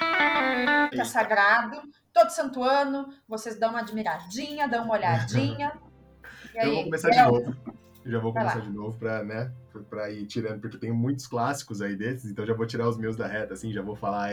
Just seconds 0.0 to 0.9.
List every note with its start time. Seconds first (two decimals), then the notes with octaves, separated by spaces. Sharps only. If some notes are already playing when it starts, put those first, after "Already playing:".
0.01 E4
0.13 F#4
0.20 D4
0.27 E4
0.35 D4
0.40 C4
0.53 B3
0.67 D4